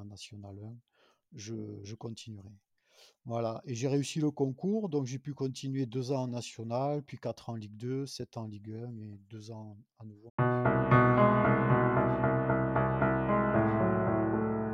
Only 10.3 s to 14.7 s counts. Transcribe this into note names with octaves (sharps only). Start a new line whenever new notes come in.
B2
C2
B2
G#3
C2
B2
C2
C2
C2
C2
C2
G#3
A2
F#3
A2
A3